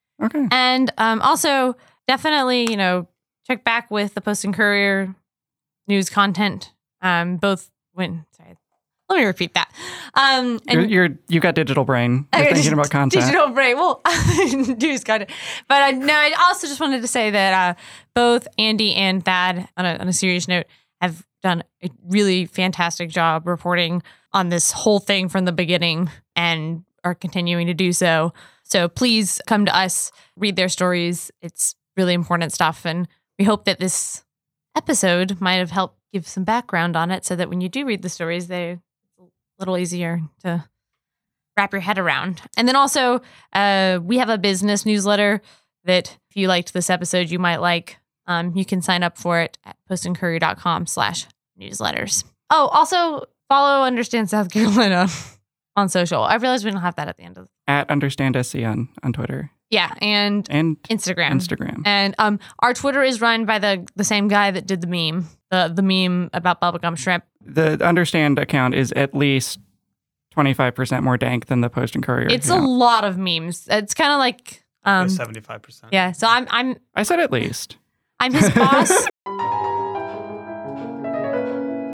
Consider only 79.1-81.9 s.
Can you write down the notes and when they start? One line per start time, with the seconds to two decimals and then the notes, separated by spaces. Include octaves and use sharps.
79.26 G3 B5
79.39 G2 A#5
79.52 G#5
79.61 G2 A#5
79.78 G2
79.95 E4 G5
80.13 G#3
80.29 G#3
80.47 E4
80.64 C#3
80.81 A#3
80.99 C#3
81.04 E5
81.14 C#3 D#5
81.24 C#5
81.33 A#3 B4
81.50 C#4
81.68 E4